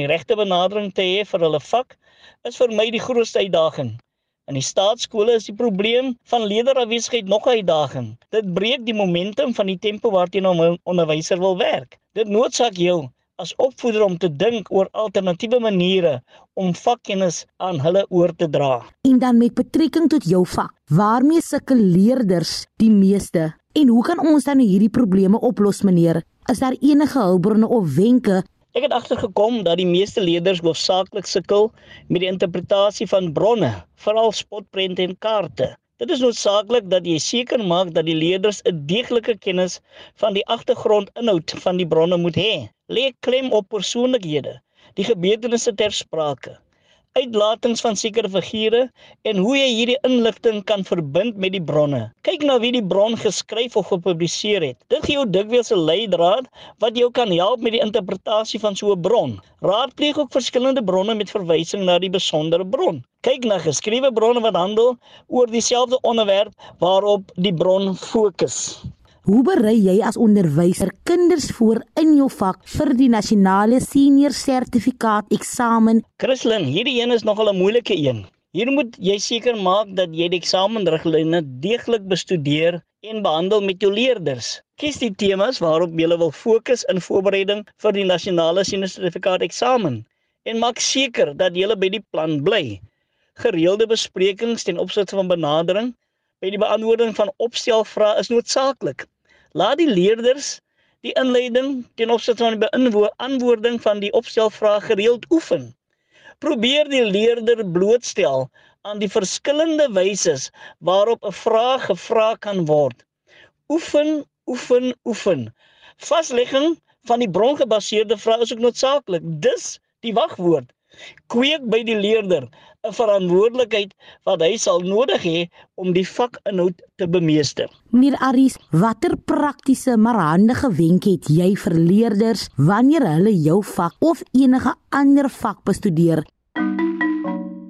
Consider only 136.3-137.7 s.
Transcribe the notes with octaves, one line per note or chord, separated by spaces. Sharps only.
G3 B3 D4 D#4
E4
D#4
F#3 A#3 D4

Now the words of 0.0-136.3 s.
die regte benadering te hê vir hulle vak is vir my die grootste uitdaging. In die staatskole is die probleem van leerderafwesigheid nog 'n uitdaging. Dit breek die momentum van die tempo waarteen 'n onderwyser wil werk. Dit noodsaak jou as opvoeder om te dink oor alternatiewe maniere om vakkennis aan hulle oor te dra. En dan met betrekking tot jou vak, waarmee sukkel leerders die meeste? En hoe kan ons dan hierdie probleme oplos, meneer? Is daar enige hulpbronne of wenke Ek het agtergekom dat die meeste leerders hoofsaaklik sukkel met die interpretasie van bronne, veral spotprente en kaarte. Dit is noodsaaklik dat jy seker maak dat die leerders 'n deeglike kennis van die agtergrondinhoud van die bronne moet hê. Lê klem op persoonlikhede, die gebeurtenisse ter sprake uitlatings van sekere figure en hoe jy hierdie inligting kan verbind met die bronne. Kyk na wie die bron geskryf of gepubliseer het. Dit gee jou dikwels 'n leidraad wat jou kan help met die interpretasie van so 'n bron. Raadpleeg ook verskillende bronne met verwysing na die besondere bron. Kyk na geskrewe bronne wat handel oor dieselfde onderwerp waarop die bron fokus. Hoe berei jy as onderwyser kinders voor in jou vak vir die nasionale senior sertifikaat eksamen? Christlyn, hierdie een is nogal 'n moeilike een. Hier moet jy seker maak dat jy die eksamenriglyne deeglik bestudeer en behandel met jou leerders. Kies die temas waarop jy wil fokus in voorbereiding vir die nasionale senior sertifikaat eksamen en maak seker dat jy by die plan bly. Gereelde besprekings ten opsigte van benadering by die beantwoording van opstelvrae is noodsaaklik. Laat die leerders die inleiding ten opsigte van die beantwoording van die opstelvrae gereeld oefen. Probeer die leerder blootstel aan die verskillende wyse waarop 'n vraag gevra kan word. Oefen, oefen, oefen. Vaslegging van die brongebaseerde vrae is ook noodsaaklik. Dis die wagwoord. Kweek by die leerder 'n verantwoordelikheid wat hy sal nodig hê om die vakinhoud te bemeester. Meneer Aries, watter praktiese maar handige wenke het jy vir leerders wanneer hulle jou vak of enige ander vak bestudeer,